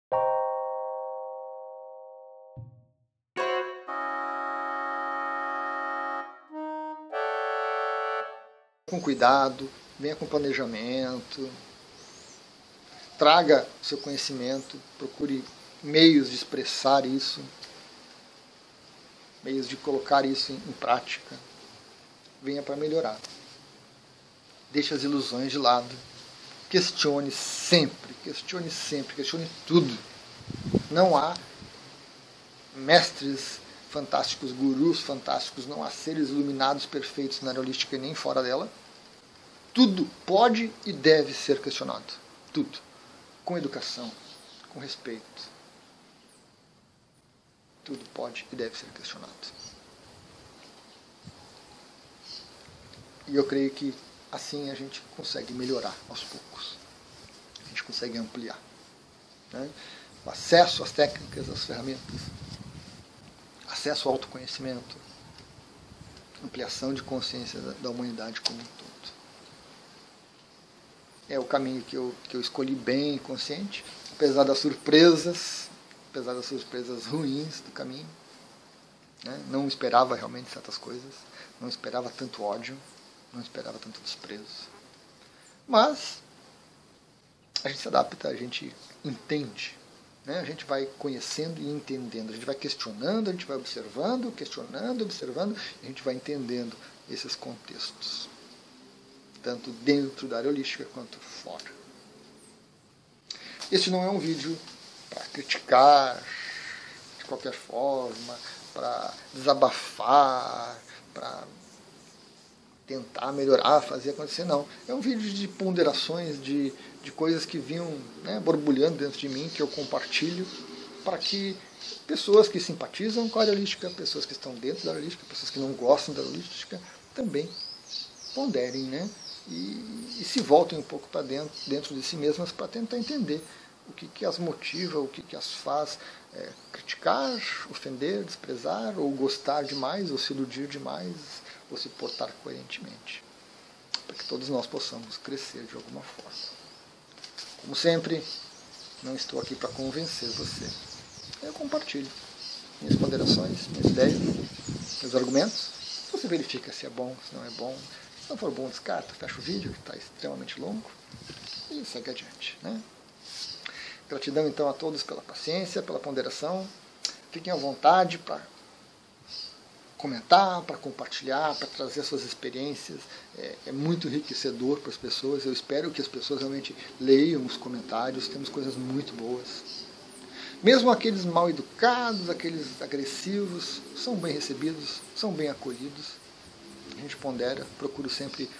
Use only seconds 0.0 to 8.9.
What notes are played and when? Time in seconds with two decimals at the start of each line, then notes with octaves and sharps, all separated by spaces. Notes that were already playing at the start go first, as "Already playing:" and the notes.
0.12 C5 D#5 G5 A#5 C#6
3.37 E4 F#4 C5 C#5
3.88 C#4 E4 F#4 D#5
6.50 D#4
7.12 A4 C#5 D5 E5 F#5 G5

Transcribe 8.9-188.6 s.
com cuidado, venha com planejamento, traga seu conhecimento, procure meios de expressar isso, meios de colocar isso em, prática. Venha para melhorar. Deixe as ilusões de lado. Questione sempre, questione sempre, questione tudo. Não há mestres fantásticos, gurus fantásticos, não há seres iluminados perfeitos na holística e nem fora dela. Tudo pode e deve ser questionado. Tudo. Com educação, com respeito. Tudo pode e deve ser questionado. E eu creio que assim a gente consegue melhorar aos poucos. A gente consegue ampliar. Né? O acesso às técnicas, às ferramentas, acesso ao autoconhecimento, ampliação de consciência da, da humanidade como um todo é o caminho que eu, que eu escolhi bem consciente, apesar das surpresas, apesar das surpresas ruins do caminho. Né? Não esperava realmente certas coisas, não esperava tanto ódio, não esperava tanto desprezo. Mas a gente se adapta, a gente entende, né? a gente vai conhecendo e entendendo, a gente vai questionando, a gente vai observando, questionando, observando, a gente vai entendendo esses contextos tanto dentro da área holística quanto fora. Este não é um vídeo para criticar de qualquer forma, para desabafar, para tentar melhorar, fazer acontecer, não. É um vídeo de ponderações, de, de coisas que vinham né, borbulhando dentro de mim, que eu compartilho, para que pessoas que simpatizam com a área holística, pessoas que estão dentro da área holística, pessoas que não gostam da área holística, também ponderem, né? e, e se voltem um pouco para dentro, dentro de si mesmas para tentar entender o que, que as motiva, o que, que as faz é, criticar, ofender, desprezar, ou gostar demais, ou se iludir demais, ou se portar coerentemente. Para que todos nós possamos crescer de alguma forma. Como sempre, não estou aqui para convencer você. Eu compartilho minhas ponderações, minhas ideias, meus argumentos. Você verifica se é bom, se não é bom, se não for bom, descarta, fecha o vídeo, que está extremamente longo, e segue adiante. Né? Gratidão então a todos pela paciência, pela ponderação. Fiquem à vontade para comentar, para compartilhar, para trazer suas experiências. É, é, muito enriquecedor para as pessoas. Eu espero que as pessoas realmente leiam os comentários. Temos coisas muito boas. Mesmo aqueles mal educados, aqueles agressivos, são bem recebidos, são bem acolhidos a gente pondera, procuro sempre